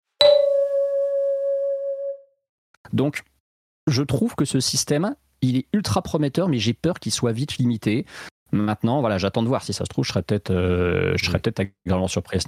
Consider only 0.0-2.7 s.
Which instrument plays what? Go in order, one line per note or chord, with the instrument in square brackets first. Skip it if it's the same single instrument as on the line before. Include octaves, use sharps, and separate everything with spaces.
[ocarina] C#5 [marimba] D5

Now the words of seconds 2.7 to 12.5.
Donc, je trouve que ce système, il est ultra prometteur, mais j'ai peur qu'il soit vite limité. Maintenant, voilà, j'attends de voir. Si ça se trouve, je serais peut-être, euh, je serais peut-être agréablement surpris à ce